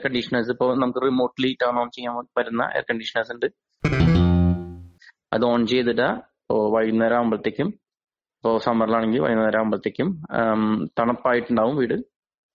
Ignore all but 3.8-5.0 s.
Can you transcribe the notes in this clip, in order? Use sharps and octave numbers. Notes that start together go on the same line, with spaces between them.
D3
C3
E2
E3
F2